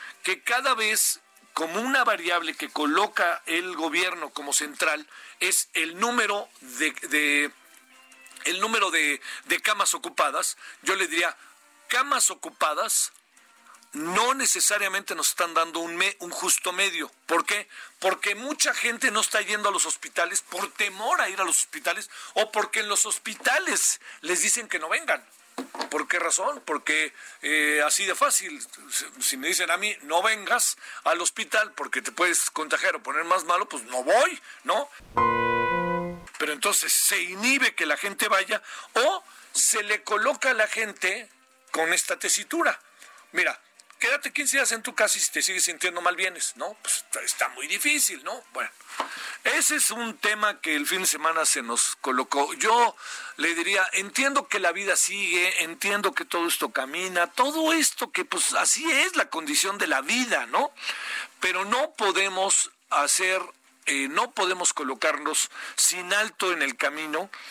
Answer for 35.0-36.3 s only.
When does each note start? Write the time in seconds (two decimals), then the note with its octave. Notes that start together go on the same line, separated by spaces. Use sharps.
35.17 A#2 B4 C6
35.70 F3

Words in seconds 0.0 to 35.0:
que cada vez como una variable que coloca el gobierno como central es el número de, el número de, de camas ocupadas. Yo le diría camas ocupadas no necesariamente nos están dando un, un justo medio. ¿Por qué? Porque mucha gente no está yendo a los hospitales por temor a ir a los hospitales o porque en los hospitales les dicen que no vengan. ¿Por qué razón? Porque eh, así de fácil, si me dicen a mí, no vengas al hospital porque te puedes contagiar o poner más malo, pues no voy, ¿no?